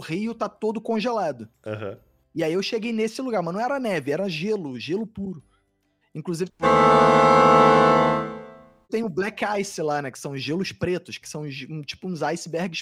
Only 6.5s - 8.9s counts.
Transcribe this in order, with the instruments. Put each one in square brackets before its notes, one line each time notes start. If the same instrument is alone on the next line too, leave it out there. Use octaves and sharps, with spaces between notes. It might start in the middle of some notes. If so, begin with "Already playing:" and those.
[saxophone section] D#2 E3 A3 B3 A4 C5